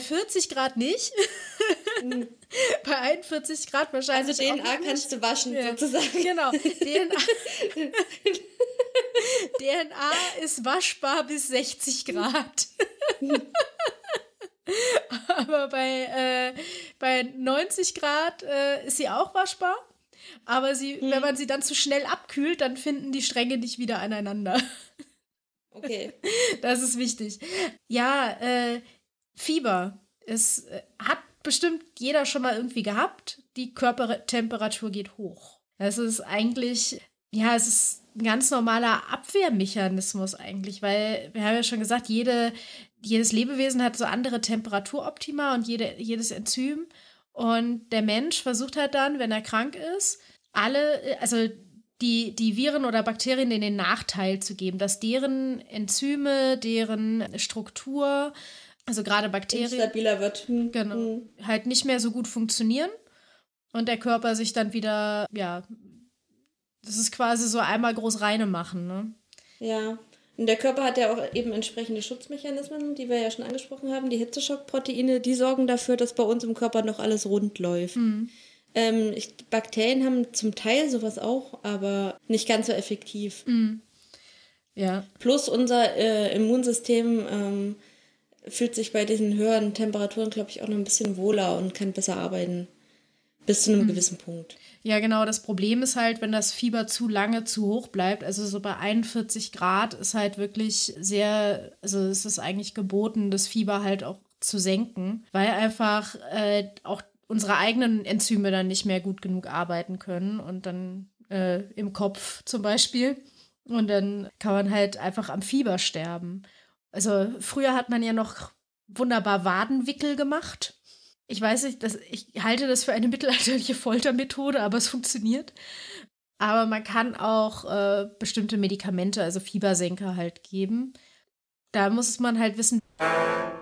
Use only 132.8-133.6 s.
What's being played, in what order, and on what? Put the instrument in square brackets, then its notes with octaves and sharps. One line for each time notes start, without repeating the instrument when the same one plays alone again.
[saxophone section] F2 A2 E3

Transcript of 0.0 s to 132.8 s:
40 Grad nicht. bei 41 Grad wahrscheinlich. Also DNA kannst du waschen, ja. sozusagen. Genau. DNA, DNA ist waschbar bis 60 Grad. Aber bei, äh, bei 90 Grad äh, ist sie auch waschbar. Aber sie, hm. wenn man sie dann zu schnell abkühlt, dann finden die Stränge nicht wieder aneinander. Okay. Das ist wichtig. Ja, äh, Fieber. Es äh, hat bestimmt jeder schon mal irgendwie gehabt. Die Körpertemperatur geht hoch. Es ist eigentlich, ja, es ist ein ganz normaler Abwehrmechanismus eigentlich, weil wir haben ja schon gesagt, jede, jedes Lebewesen hat so andere Temperaturoptima und jede, jedes Enzym. Und der Mensch versucht halt dann, wenn er krank ist, alle, also die, die Viren oder Bakterien in den Nachteil zu geben, dass deren Enzyme, deren Struktur, also gerade Bakterien, stabiler wird. Hm. Genau, hm. halt nicht mehr so gut funktionieren und der Körper sich dann wieder, ja, das ist quasi so einmal groß reine machen, ne? Ja. Und der Körper hat ja auch eben entsprechende Schutzmechanismen, die wir ja schon angesprochen haben. Die Hitzeschockproteine, die sorgen dafür, dass bei uns im Körper noch alles rund läuft. Mhm. Ähm, ich, Bakterien haben zum Teil sowas auch, aber nicht ganz so effektiv. Mhm. Ja. Plus unser äh, Immunsystem ähm, fühlt sich bei diesen höheren Temperaturen, glaube ich, auch noch ein bisschen wohler und kann besser arbeiten. Bis zu einem mhm. gewissen Punkt. Ja, genau. Das Problem ist halt, wenn das Fieber zu lange zu hoch bleibt, also so bei 41 Grad ist halt wirklich sehr, also es ist eigentlich geboten, das Fieber halt auch zu senken, weil einfach äh, auch unsere eigenen Enzyme dann nicht mehr gut genug arbeiten können und dann äh, im Kopf zum Beispiel. Und dann kann man halt einfach am Fieber sterben. Also früher hat man ja noch wunderbar Wadenwickel gemacht. Ich weiß nicht, dass, ich halte das für eine mittelalterliche Foltermethode, aber es funktioniert. Aber man kann auch äh, bestimmte Medikamente, also Fiebersenker halt geben da muss man halt wissen,